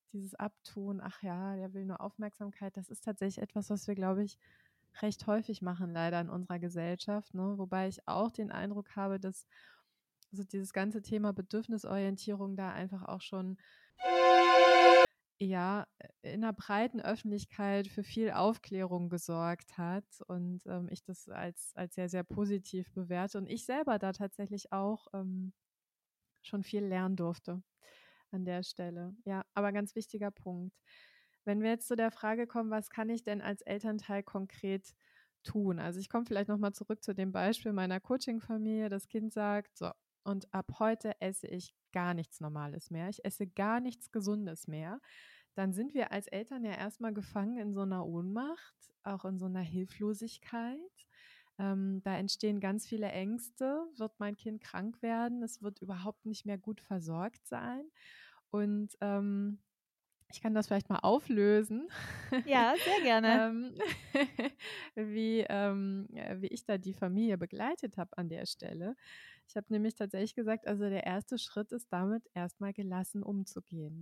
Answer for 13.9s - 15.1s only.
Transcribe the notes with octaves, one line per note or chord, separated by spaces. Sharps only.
F4 C5 F#5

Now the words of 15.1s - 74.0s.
ja in einer breiten Öffentlichkeit für viel Aufklärung gesorgt hat und ähm, ich das als, als sehr, sehr positiv bewerte und ich selber da tatsächlich auch ähm, schon viel lernen durfte an der Stelle. Ja, aber ganz wichtiger Punkt. Wenn wir jetzt zu der Frage kommen, was kann ich denn als Elternteil konkret tun. Also ich komme vielleicht nochmal zurück zu dem Beispiel meiner Coaching-Familie. Das Kind sagt, so, und ab heute esse ich gar nichts Normales mehr. Ich esse gar nichts Gesundes mehr. Dann sind wir als Eltern ja erstmal gefangen in so einer Ohnmacht, auch in so einer Hilflosigkeit. Ähm, da entstehen ganz viele Ängste. Wird mein Kind krank werden? Es wird überhaupt nicht mehr gut versorgt sein. Und ähm, ich kann das vielleicht mal auflösen. Ja, sehr gerne. ähm, wie, ähm, wie ich da die Familie begleitet habe an der Stelle. Ich habe nämlich tatsächlich gesagt, also der erste Schritt ist damit erstmal gelassen umzugehen.